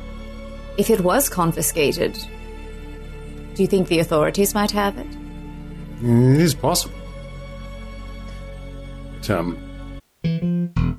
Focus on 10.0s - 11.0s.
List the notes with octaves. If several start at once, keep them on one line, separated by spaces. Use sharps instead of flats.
E3
F3
E1